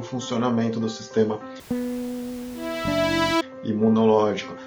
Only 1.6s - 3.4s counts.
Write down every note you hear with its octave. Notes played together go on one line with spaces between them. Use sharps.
B3
E4
F#1 D4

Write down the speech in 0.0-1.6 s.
o funcionamento do sistema